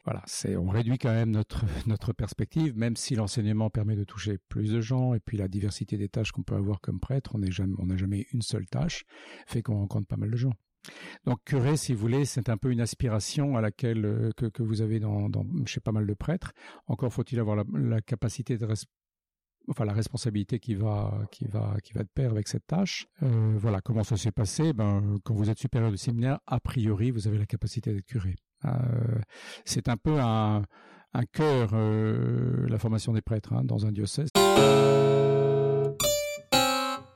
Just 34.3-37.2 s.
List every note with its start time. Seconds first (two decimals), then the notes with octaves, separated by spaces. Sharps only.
34.35 G3 F4
34.56 A2 C#3
36.00 D5 D6
36.53 C4 C#4